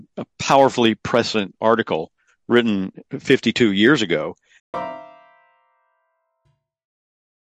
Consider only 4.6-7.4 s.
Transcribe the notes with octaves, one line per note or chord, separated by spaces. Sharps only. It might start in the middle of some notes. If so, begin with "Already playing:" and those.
C5 E5 F5 A#5 B5 D6